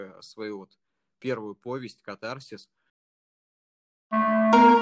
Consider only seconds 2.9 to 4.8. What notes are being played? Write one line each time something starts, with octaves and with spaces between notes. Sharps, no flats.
A3
B3 A#4